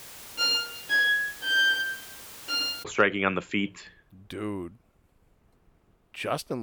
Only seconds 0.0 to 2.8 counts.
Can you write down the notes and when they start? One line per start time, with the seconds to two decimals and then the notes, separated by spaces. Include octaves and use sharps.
0.38 F6
0.90 G#6
1.43 G6
2.48 F6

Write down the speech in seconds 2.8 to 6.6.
striking on the feet. Dude. Justin